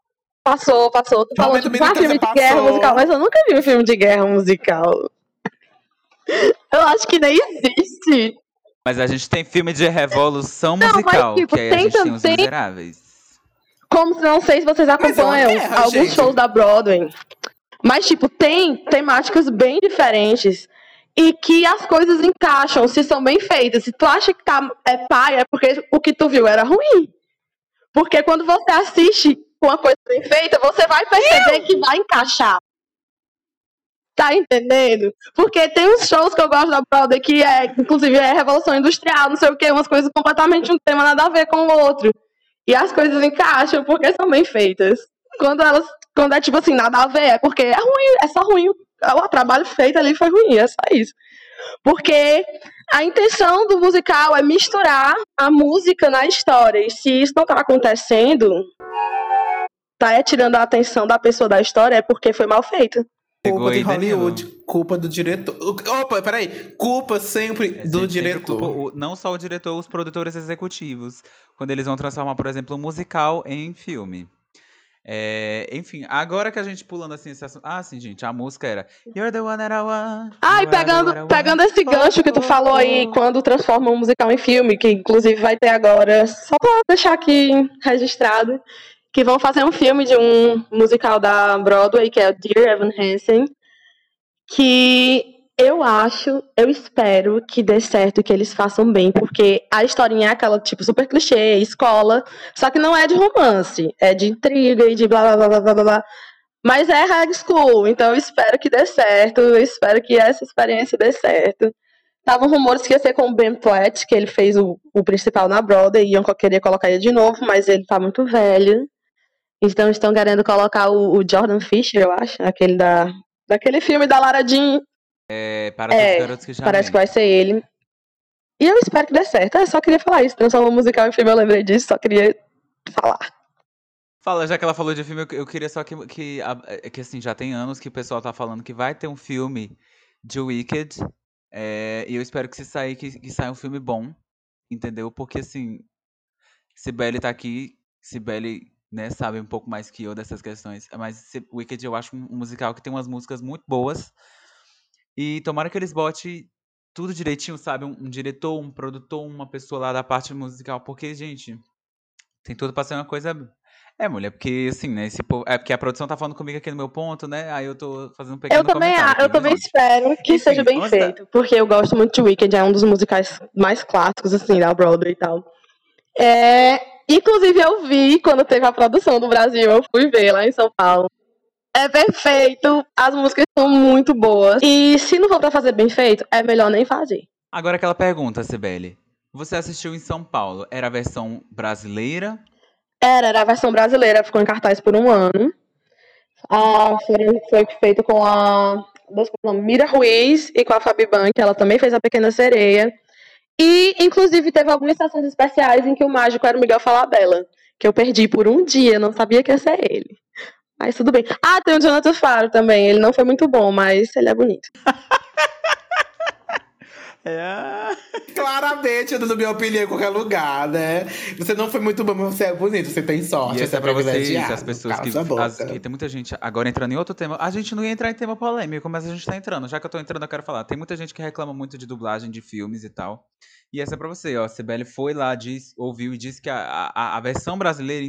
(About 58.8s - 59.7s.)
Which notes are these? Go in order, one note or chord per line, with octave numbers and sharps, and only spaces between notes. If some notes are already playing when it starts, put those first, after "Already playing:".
Already playing: F#4 A4 C5
G#5 A#5
G5 A5
G5 A5
F#5 G#5